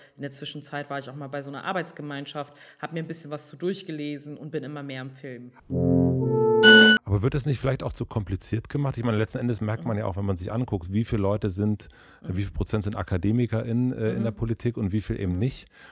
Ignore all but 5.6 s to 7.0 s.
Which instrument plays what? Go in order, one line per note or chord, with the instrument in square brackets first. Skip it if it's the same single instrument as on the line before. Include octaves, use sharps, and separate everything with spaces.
[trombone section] F2 [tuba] C3
[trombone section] A#2 A4
[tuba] A3 [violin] F#6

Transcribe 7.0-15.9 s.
Aber wird es nicht vielleicht auch zu kompliziert gemacht? Ich meine, letzten Endes merkt man ja auch, wenn man sich anguckt, wie viele Leute sind, mhm. wie viel Prozent sind Akademiker in, äh, mhm. in der Politik und wie viel eben nicht.